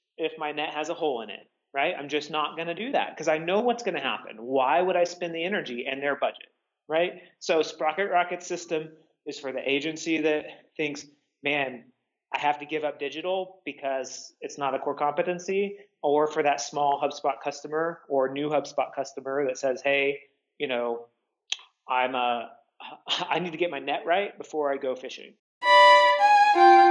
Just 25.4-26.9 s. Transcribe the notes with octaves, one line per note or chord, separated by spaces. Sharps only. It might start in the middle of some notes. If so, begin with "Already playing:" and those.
D5 B5
G#5
F4 G5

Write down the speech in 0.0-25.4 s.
if my net has a hole in it, right? I'm just not going to do that because I know what's going to happen. Why would I spend the energy and their budget? right? So Sprocket Rocket system is for the agency that thinks, man, I have to give up digital because it's not a core competency, or for that small HubSpot customer or new HubSpot customer that says, hey, you know, I'm uh, a I need to get my net right before I go fishing.